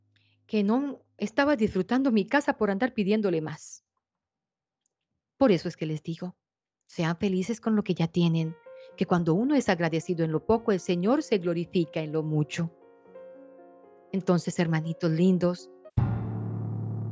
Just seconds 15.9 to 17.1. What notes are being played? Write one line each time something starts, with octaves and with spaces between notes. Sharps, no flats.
A2 D3 F3 F#3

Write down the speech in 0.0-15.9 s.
que no estaba disfrutando mi casa por andar pidiéndole más. Por eso es que les digo, sean felices con lo que ya tienen, que cuando uno es agradecido en lo poco, el Señor se glorifica en lo mucho. Entonces, hermanitos lindos,